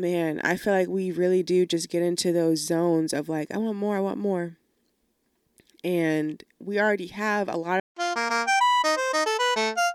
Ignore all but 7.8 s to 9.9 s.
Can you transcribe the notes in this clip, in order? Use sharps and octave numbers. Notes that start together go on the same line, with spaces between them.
F4
A#3
A#3
G5
B5
D#4
C5
D#4
A4
B4
A3
F5